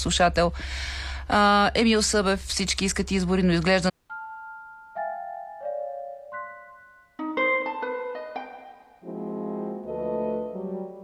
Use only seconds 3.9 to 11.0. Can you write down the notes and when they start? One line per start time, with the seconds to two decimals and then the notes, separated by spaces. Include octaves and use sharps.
4.10 A5 F6
4.95 E5 F5 G5 G#5 A6
5.61 C#5 D5 F5
6.32 C6 F#6 B6
7.19 D#4
7.37 C5
7.66 A5
7.82 B4
8.15 D#5
8.36 G5
9.03 F3 G#3 A#3 C4 E4 F#4
9.85 D2 F3 A3 A4 B4 D#5
10.54 F#3 G3